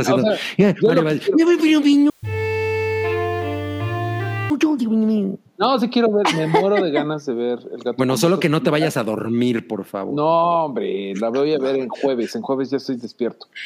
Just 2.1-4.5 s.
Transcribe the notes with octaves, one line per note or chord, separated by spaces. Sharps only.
A2
G2 A4
F4
D4
A2 F4
G4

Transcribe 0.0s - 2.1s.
haciendo... O sea, Mario quiero-